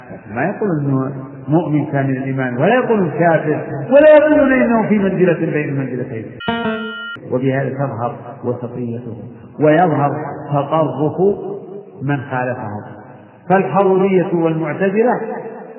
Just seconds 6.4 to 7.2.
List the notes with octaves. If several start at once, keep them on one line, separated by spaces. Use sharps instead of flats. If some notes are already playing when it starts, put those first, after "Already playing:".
Already playing: F6 A#6 D#7 F#7
A#3
A3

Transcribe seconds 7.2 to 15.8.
وبهذا تظهر وسطيته ويظهر تطرف من خالفهم فالحرورية والمعتزلة